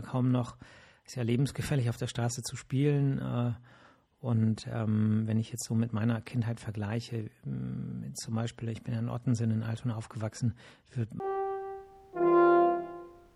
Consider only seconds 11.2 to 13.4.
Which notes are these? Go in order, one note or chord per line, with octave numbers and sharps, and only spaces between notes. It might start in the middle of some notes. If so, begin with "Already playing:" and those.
Already playing: G4
E3 G3 C4 F4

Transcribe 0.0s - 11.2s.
kaum noch. Ist ja lebensgefährlich, auf der Straße zu spielen. Äh, und ähm, wenn ich jetzt so mit meiner Kindheit vergleiche, äh, zum Beispiel, ich bin in Ottensen in Altona aufgewachsen, für